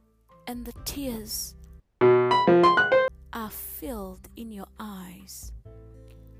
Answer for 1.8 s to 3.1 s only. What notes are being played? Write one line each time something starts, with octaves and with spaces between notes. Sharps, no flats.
B2
B5
F3
C6
F#6
C5